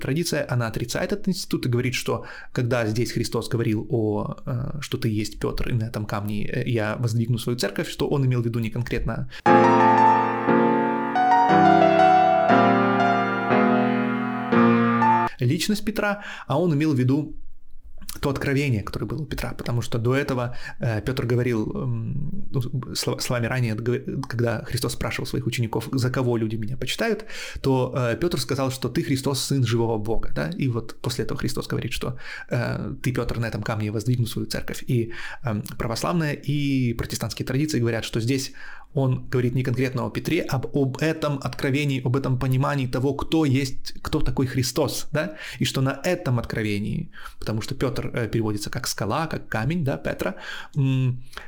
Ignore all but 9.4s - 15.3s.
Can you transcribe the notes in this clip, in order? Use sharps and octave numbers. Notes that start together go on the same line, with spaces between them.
A#2 F3 A3 C4 G#5
A#5
A5
A5
C#3 F3 A#3 C#4
F#5
A#5
G2 E3 G3 F#5
F5
E5
F#5
A#2 G3 C4 F5
F5
B2 G#3 B3
A#2 F3 A#3
A5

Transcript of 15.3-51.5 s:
личность Петра, а он имел в виду то откровение, которое было у Петра, потому что до этого э, Петр говорил ну, словами ранее, когда Христос спрашивал своих учеников, за кого люди меня почитают, то э, Петр сказал, что ты Христос, сын живого Бога, да, и вот после этого Христос говорит, что э, ты, Петр, на этом камне воздвигну свою церковь, и православная и протестантские традиции говорят, что здесь Он говорит не конкретно о Петре, а об этом откровении, об этом понимании того, кто есть, кто такой Христос, да, и что на этом откровении, потому что Петр э, переводится как скала, как камень, да, Петра,